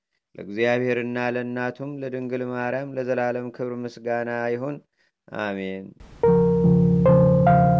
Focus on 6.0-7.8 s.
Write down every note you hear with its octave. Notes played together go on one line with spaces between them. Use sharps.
E2 C#3 F3 A#4
E2 C#3 F3
E2 C#3 F3 C5
E2 C#3 F3 F5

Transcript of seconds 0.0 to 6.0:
ለእግዚአብሔርና ለእናቱም ለድንግል ማርያም ለዘላለም ክብር ምስጋና ይሁን፣ አሜን።